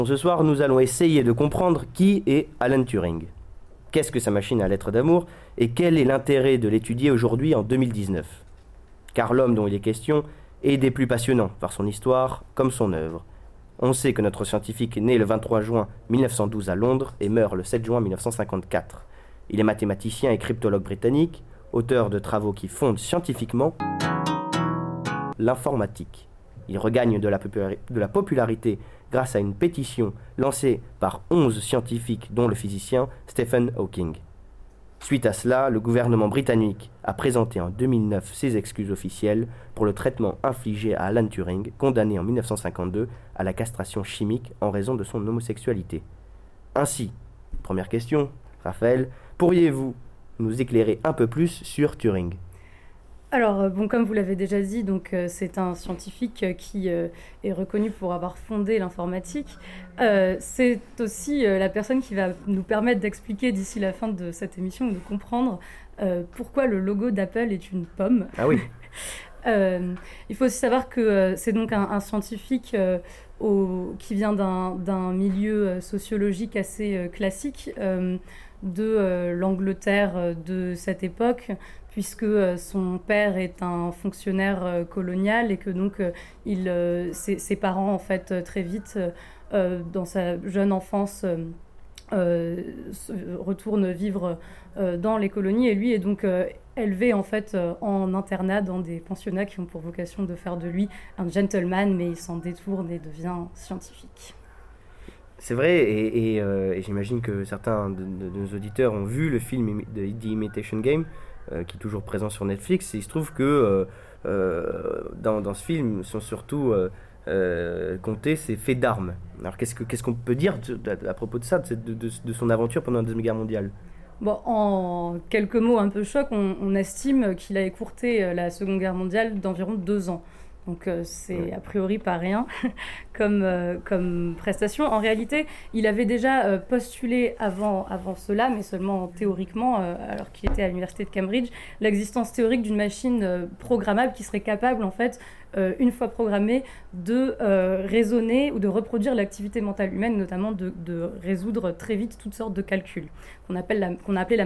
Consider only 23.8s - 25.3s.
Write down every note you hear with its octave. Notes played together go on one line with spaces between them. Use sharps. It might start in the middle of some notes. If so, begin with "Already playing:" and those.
Already playing: F#2 D#3 G#3 G#4
E2 C#3 F#3 B3 E4
D#4
E2 B2 F#3 E4
C#3 G#3 B3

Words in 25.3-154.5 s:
l'informatique. Il regagne de la popularité grâce à une pétition lancée par 11 scientifiques dont le physicien Stephen Hawking. Suite à cela, le gouvernement britannique a présenté en 2009 ses excuses officielles pour le traitement infligé à Alan Turing, condamné en 1952 à la castration chimique en raison de son homosexualité. Ainsi, première question, Raphaël, pourriez-vous nous éclairer un peu plus sur Turing? Alors, euh, bon, comme vous l'avez déjà dit, donc euh, c'est un scientifique euh, qui euh, est reconnu pour avoir fondé l'informatique. Euh, c'est aussi la personne qui va nous permettre d'expliquer d'ici la fin de cette émission, de comprendre pourquoi le logo d'Apple est une pomme. Ah oui, il faut aussi savoir que c'est donc un, un scientifique au- qui vient d'un d'un milieu sociologique assez classique de euh, l'Angleterre euh, de cette époque, puisque euh, son père est un fonctionnaire colonial et que donc il, ses, parents en fait très vite dans sa jeune enfance euh, retourne vivre dans les colonies et lui est donc élevé en fait en internat dans des pensionnats qui ont pour vocation de faire de lui un gentleman mais il s'en détourne et devient scientifique. C'est vrai, euh, et j'imagine que certains de, nos auditeurs ont vu le film de The Imitation Game, euh, qui est toujours présent sur Netflix, et il se trouve que euh, dans, ce film sont surtout comptés ses faits d'armes. Alors qu'est-ce que- qu'est-ce qu'on peut dire à propos de ça, de, de- son aventure pendant la Deuxième Guerre mondiale? Bon, en quelques mots un peu choc, on, estime qu'il a écourté la Seconde Guerre mondiale d'environ deux ans. Donc euh, c'est Ouais. a priori pas rien comme, euh, comme prestation. En réalité, il avait déjà euh, postulé avant, avant cela, mais seulement théoriquement, euh, alors qu'il était à l'université de Cambridge, l'existence théorique d'une machine programmable qui serait capable, en fait, euh, une fois programmée, de euh, raisonner ou de reproduire l'activité mentale humaine, notamment de, résoudre très vite toutes sortes de calculs qu'on qu'on a appelé la